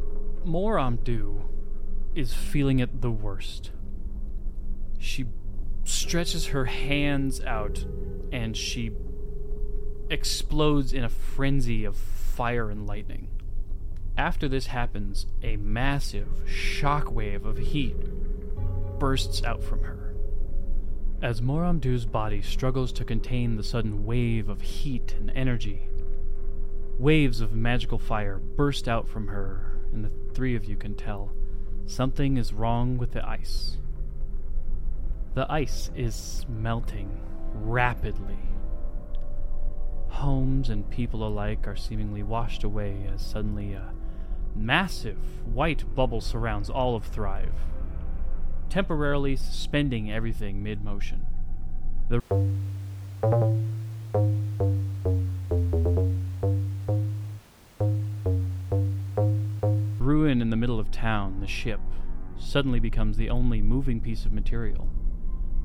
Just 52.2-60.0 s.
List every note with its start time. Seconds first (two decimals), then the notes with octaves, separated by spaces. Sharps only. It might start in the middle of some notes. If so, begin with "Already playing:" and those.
52.31 G2
53.23 A2
53.32 A#2
53.42 A2
54.14 G#2
54.60 G2
55.05 F#2
55.51 F2
55.73 E2
55.85 F2
55.97 F#2
56.43 G2
56.89 G#2
57.80 G#2
58.26 F#2
58.72 G2
59.17 G#2
59.63 G#2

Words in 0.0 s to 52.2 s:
Moramdu is feeling it the worst. She stretches her hands out and she explodes in a frenzy of fire and lightning. After this happens, a massive shockwave of heat bursts out from her. As Moramdu's body struggles to contain the sudden wave of heat and energy, waves of magical fire burst out from her, and the three of you can tell something is wrong with the ice. The ice is melting rapidly. Homes and people alike are seemingly washed away as suddenly a massive white bubble surrounds all of Thrive, temporarily suspending everything mid motion. The